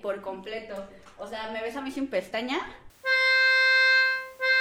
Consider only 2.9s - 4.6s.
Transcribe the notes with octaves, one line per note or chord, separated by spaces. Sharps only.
C5
C5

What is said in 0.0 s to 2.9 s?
por completo. O sea, me ves a mí sin pestaña